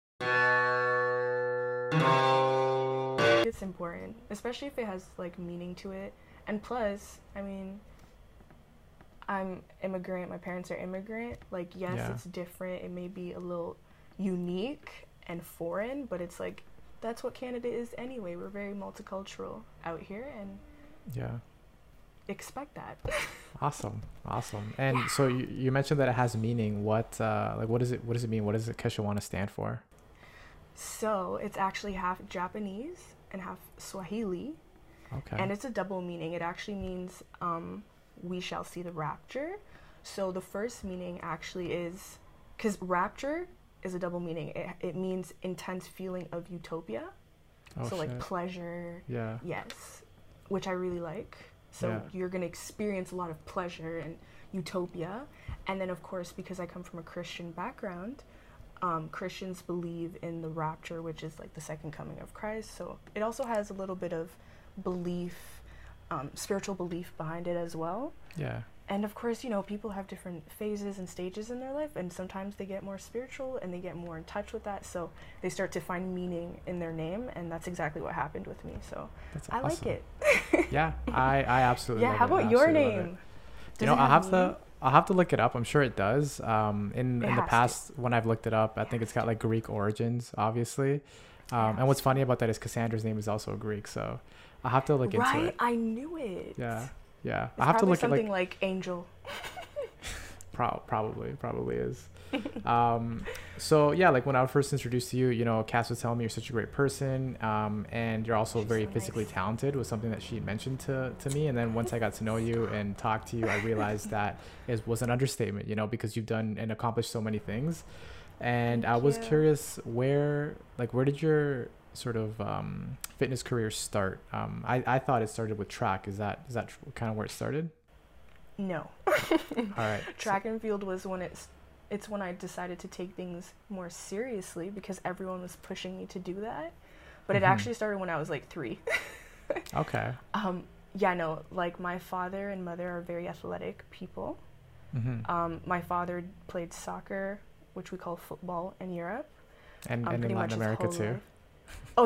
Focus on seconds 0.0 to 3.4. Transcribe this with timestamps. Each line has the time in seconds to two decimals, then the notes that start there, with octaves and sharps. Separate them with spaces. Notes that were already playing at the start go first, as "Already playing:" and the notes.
0.21 B2
1.92 D#3
2.00 C3
3.18 A2